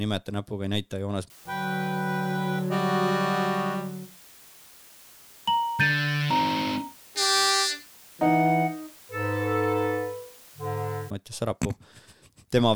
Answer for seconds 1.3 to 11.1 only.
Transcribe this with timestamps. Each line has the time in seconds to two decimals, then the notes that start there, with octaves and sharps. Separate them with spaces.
1.48 D3 F#3 B4 G5
2.71 G3 F#4 D#5
5.47 A#5 F#7
5.80 D3 G6 A6 D#7
6.30 C4 D#4 A#5
7.17 D4 G4
8.21 E3 D#4 F#5
9.11 G#2 A4 B4
10.56 G#2 D3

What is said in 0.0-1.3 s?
nimeta näpuga ei näita, Joonas